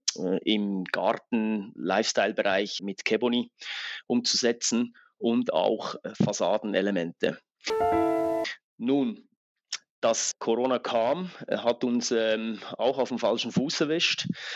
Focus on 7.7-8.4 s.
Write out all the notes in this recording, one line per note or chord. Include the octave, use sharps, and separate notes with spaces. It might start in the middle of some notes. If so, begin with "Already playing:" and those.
Already playing: A4 A5
F5
E4 E5